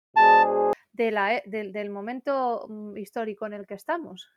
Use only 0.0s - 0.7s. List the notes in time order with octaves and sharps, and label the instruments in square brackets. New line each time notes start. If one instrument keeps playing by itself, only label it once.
[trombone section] B2 G#3 D4 G#4 C5 [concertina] A5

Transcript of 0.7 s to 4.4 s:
de la, e, del momento mm, histórico en el que estamos.